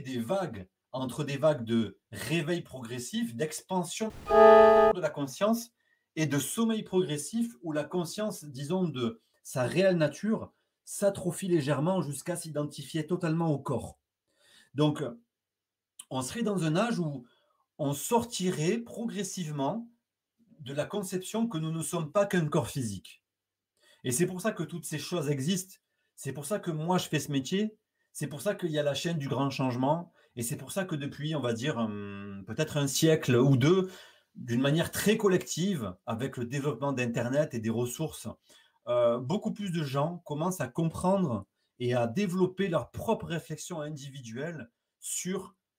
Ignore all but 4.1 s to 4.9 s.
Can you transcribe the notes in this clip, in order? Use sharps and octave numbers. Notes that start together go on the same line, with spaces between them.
A3 G#4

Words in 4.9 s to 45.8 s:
de la conscience et de sommeil progressif où la conscience, disons, de sa réelle nature s'atrophie légèrement jusqu'à s'identifier totalement au corps. Donc, on serait dans un âge où on sortirait progressivement de la conception que nous ne sommes pas qu'un corps physique. Et c'est pour ça que toutes ces choses existent. C'est pour ça que moi, je fais ce métier. C'est pour ça qu'il y a la chaîne du grand changement. Et c'est pour ça que depuis, on va dire, hum, peut-être un siècle ou deux, d'une manière très collective, avec le développement d'Internet et des ressources euh, beaucoup plus de gens commencent à comprendre et à développer leur propre réflexion individuelle sur